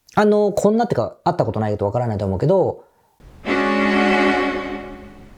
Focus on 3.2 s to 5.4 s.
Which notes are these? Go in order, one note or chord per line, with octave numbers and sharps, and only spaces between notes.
G#3 C#4 D4 F#4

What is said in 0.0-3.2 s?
あの、こんなってか、会ったことないとわからないと思うけど、